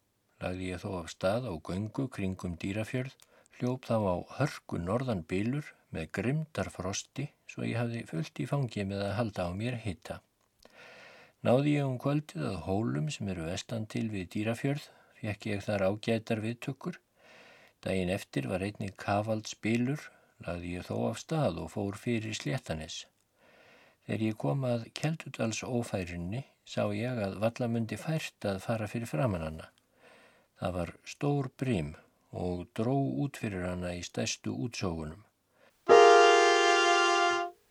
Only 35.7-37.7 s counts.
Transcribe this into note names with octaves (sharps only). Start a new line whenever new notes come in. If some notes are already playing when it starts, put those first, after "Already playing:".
F4 G4 G#4 A#4 F5